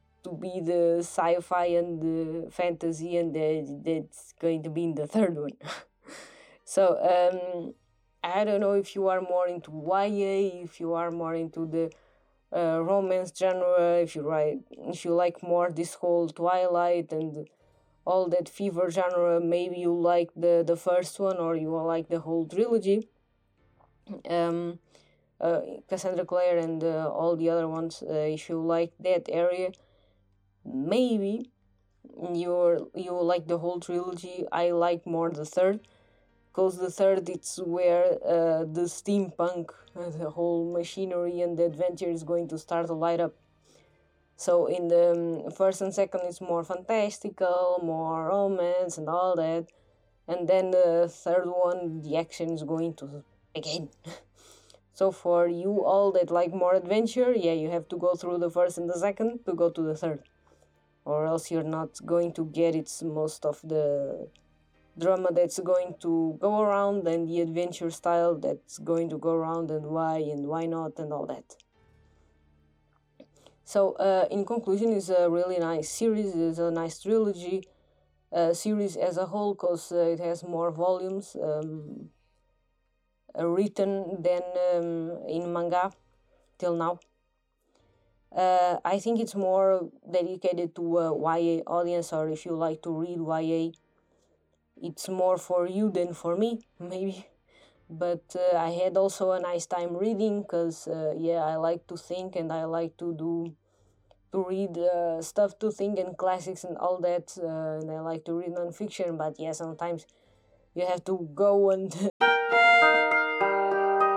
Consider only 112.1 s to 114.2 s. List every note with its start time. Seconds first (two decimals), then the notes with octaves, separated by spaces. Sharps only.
112.21 A#4 G5
112.51 A#4 F5
112.82 D#4
113.11 F5
113.40 G3
113.71 G4
114.00 D#5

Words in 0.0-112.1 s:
to be the sci-fi and the fantasy, and the, that's going to be in the third one. so um, I don't know if you are more into YA, if you are more into the uh, romance genre, if you write, if you like more this whole Twilight and all that fever genre maybe you like the the first one or you like the whole trilogy. Um uh, cassandra clare and uh, all the other ones uh, if you like that area maybe you're you like the whole trilogy. I like more the third because the third it's where uh, the steampunk the whole machinery and the adventure is going to start to light up so in the um, first and second, it's more fantastical, more romance and all that. And then the third one, the action is going to begin. so for you all that like more adventure, yeah, you have to go through the first and the second to go to the third. Or else you're not going to get it's most of the drama that's going to go around and the adventure style that's going to go around and why and why not and all that. So, uh, in conclusion, it's a really nice series. It's a nice trilogy uh, series as a whole because uh, it has more volumes um, uh, written than um, in manga till now. Uh, I think it's more dedicated to a YA audience, or if you like to read YA, it's more for you than for me, maybe. But uh, I had also a nice time reading because, yeah, I like to think and I like to do to read uh, stuff to think and classics and all that uh, and i like to read non-fiction. But yeah sometimes you have to go and